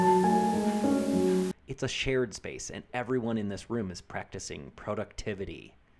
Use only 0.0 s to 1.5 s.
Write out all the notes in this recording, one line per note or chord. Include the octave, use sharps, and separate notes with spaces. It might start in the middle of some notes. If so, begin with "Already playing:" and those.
Already playing: F#3 A5
A3 G#5
G#3
C#4
F#3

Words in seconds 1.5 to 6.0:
it's a shared space, and everyone in this room is practicing productivity.